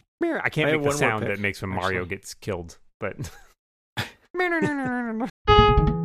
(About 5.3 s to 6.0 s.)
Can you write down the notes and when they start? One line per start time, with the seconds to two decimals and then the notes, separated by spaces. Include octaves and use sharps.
5.48 G#2 G#4
5.58 A#2
5.68 B2
5.77 D#3
5.87 E3